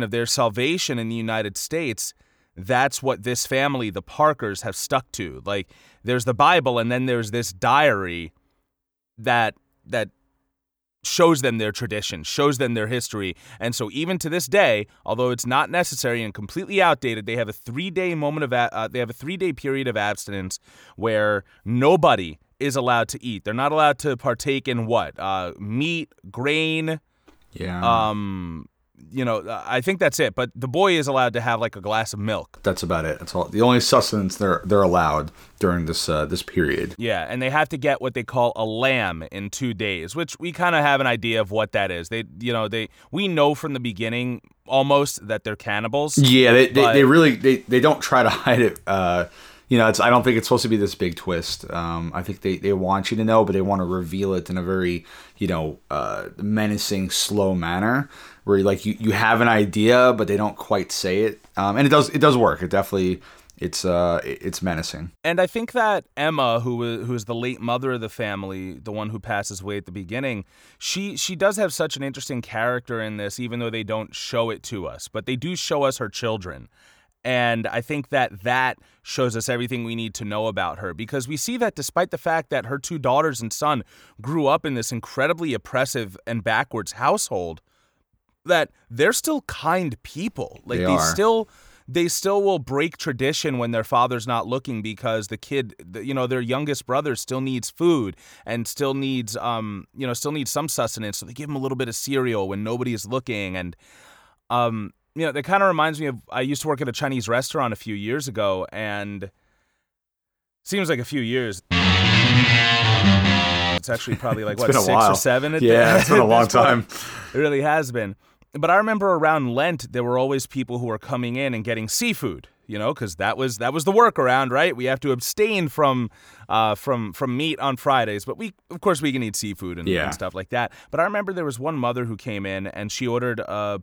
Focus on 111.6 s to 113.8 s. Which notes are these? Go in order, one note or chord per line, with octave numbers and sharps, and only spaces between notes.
F2
F#2
A2
A#2
B2
B2
A#2
A2
G2
G2
F2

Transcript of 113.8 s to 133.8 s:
it's actually probably like It's what been a 6 while. or 7 at Yeah, it's been a long time. It really has been. But I remember around Lent, there were always people who were coming in and getting seafood. You know, because that was that was the workaround, right? We have to abstain from uh, from from meat on Fridays, but we of course we can eat seafood and, Yeah. and stuff like that. But I remember there was one mother who came in and she ordered a